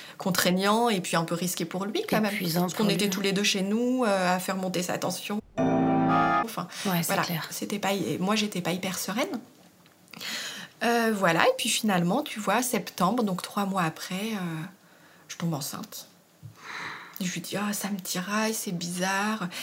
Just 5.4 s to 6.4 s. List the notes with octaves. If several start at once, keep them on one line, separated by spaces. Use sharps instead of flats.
A2 E3 G3 C4 E5 G5
D5 F5 G#5 D#6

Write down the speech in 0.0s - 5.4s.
contraignant et puis un peu risqué pour lui quand même. Parce qu'on était tous les deux chez nous à faire monter sa tension.